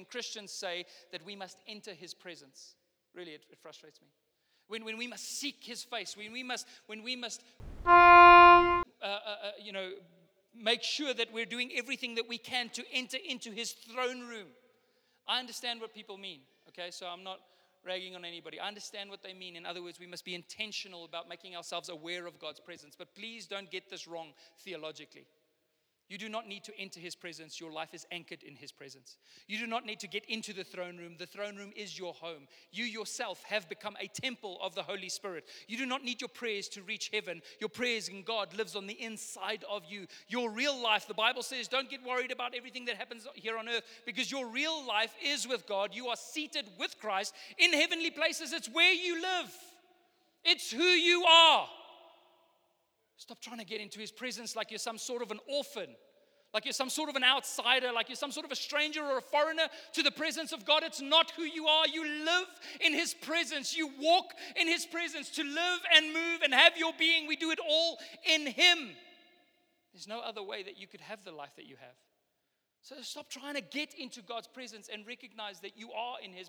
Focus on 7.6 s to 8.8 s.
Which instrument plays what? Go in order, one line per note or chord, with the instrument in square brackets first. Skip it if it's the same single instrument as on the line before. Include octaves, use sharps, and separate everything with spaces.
[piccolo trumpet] F4